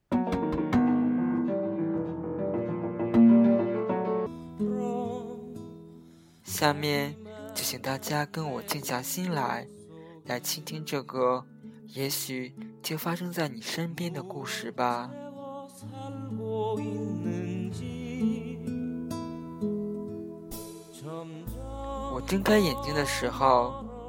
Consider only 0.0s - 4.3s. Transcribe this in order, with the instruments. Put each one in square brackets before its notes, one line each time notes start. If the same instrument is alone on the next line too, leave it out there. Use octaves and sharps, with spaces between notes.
[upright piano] F#3 [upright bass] B3
[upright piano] A#3
[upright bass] C#4
[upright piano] D#3
[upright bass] C#4
[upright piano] D#3
[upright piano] G#1 [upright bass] B3
[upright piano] G#2
G#2
F3
A2
G3
A2
E3
F1
F1
F1
G3
A#2
F3
A#2
A#2
[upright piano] A#2 [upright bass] A#3
[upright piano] G3
G3
A#2
A3
F#3
A3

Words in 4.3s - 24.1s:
下面就请大家跟我静下心来，来倾听这个也许就发生在你身边的故事吧。我睁开眼睛的时候，